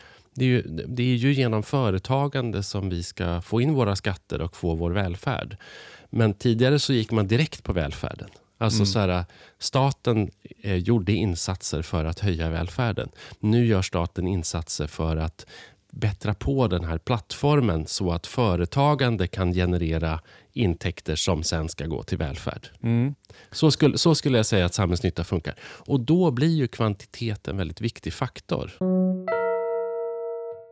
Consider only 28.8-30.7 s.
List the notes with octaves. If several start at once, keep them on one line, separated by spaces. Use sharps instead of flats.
F#3
A#4 E5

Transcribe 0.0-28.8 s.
det är, ju, det är ju genom företagande som vi ska få in våra skatter och få vår välfärd. Men tidigare så gick man direkt på välfärden. Alltså mm. så här, staten eh, gjorde insatser för att höja välfärden. Nu gör staten insatser för att bättra på den här plattformen så att företagande kan generera intäkter som sen ska gå till välfärd. Mm. Så, skulle, så skulle jag säga att samhällsnytta funkar. Och då blir ju kvantitet en väldigt viktig faktor.